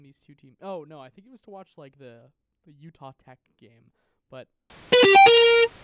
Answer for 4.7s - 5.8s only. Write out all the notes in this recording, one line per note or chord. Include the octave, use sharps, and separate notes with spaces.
B4
G4
G5
A#4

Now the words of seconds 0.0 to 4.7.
these two teams. Oh no, I think it was to watch like the the Utah Tech game, but